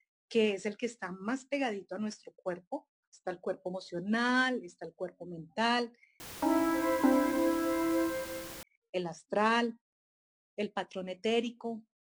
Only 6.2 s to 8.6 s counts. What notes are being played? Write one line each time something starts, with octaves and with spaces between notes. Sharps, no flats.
C#4 D#4 E4
C5
C4 D4 E4
E4
C5
C5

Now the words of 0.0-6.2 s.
que es el que está más pegadito a nuestro cuerpo. Está el cuerpo emocional, está el cuerpo mental,